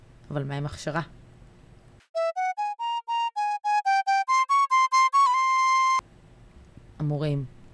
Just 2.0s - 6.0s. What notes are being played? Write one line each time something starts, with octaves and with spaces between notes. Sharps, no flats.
E5
F#5
G#5
A#5
A#5
G#5
G#5
G5
G5
C6
C#6
C6
C6
C#6
B5
C6